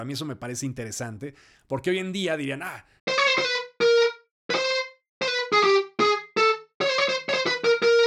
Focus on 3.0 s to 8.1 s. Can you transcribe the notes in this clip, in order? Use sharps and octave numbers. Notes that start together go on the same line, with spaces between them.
C5
C#5
C5
C5
B4
A#4
B4
C5
C5
B4
G#4
G4
G#4
A4
C#5
C5
C#5
C5
C#5
C5
B4
A#4
A#4